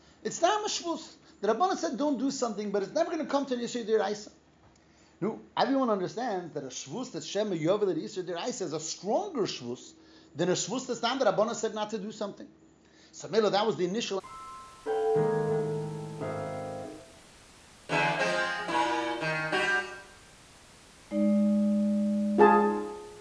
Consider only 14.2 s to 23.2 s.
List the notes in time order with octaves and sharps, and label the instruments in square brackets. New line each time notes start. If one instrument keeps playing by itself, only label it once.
[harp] C6 E6
A4 B4 C#5 F5 G5
D#3 G#3 A#3 G#6
A2 E5 A5
G#1 E5 F5 F6 C7
[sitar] E2 D3 E5
F3 G#3 C4
A#2 E4
D#3
G3 F#4
[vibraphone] G#3 D#4 D5
[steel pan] F4 G#4 A5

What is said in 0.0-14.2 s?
It's not a shvus. The Rabbanah said don't do something, but it's never going to come to Nisir Diraisa. No, everyone understands that a shvus that Shema Yovel Nisir Diraisa is a stronger shvus than a shvus that's not that Rabbanah said not to do something. So Melo, that was the initial